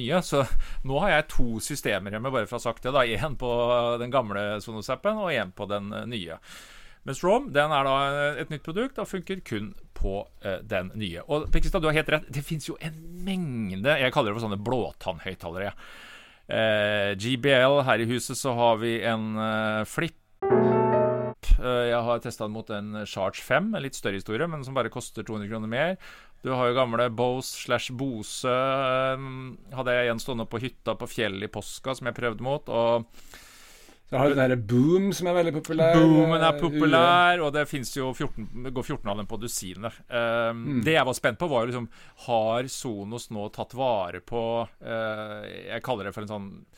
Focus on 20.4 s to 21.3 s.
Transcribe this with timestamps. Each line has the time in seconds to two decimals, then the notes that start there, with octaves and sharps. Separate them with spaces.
20.42 G4
20.50 B2 F#3 A3 G#4
20.72 A4
20.93 D#5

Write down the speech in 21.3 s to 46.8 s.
Eh, jeg har testa den mot en Charge 5, en litt større historie, men som bare koster 200 kroner mer. Du har jo gamle Bose slash Bose. Hadde jeg igjen stående på hytta på fjellet i påska, som jeg prøvde mot. Og Så har du den derre Boom, som er veldig populær. Boomen er eh, populær, og det jo 14, går 14 av dem på dusinet. Um, Mm. Det jeg var spent på, var jo liksom Har Sonos nå tatt vare på uh, Jeg kaller det for en sånn